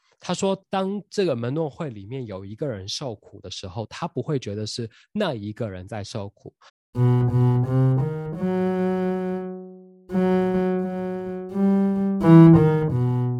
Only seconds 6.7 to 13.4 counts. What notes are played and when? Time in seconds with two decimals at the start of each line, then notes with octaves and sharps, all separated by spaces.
6.96 B2
7.31 B2
7.67 C3
8.01 D#3
8.36 F#3
10.12 F#3
10.82 F#3
11.52 G3
12.22 E3
12.57 D#3
12.92 B2